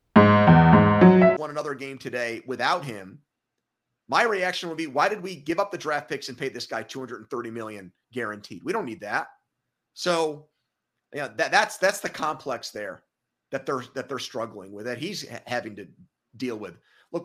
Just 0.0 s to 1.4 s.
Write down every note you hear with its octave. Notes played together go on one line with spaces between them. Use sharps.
G#2
E2
G#2
F#3
E5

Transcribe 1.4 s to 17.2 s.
won another game today without him my reaction would be why did we give up the draft picks and pay this guy 230 million guaranteed? We don't need that. So yeah that, that's that's the complex there that they're that they're struggling with that he's ha- having to deal with look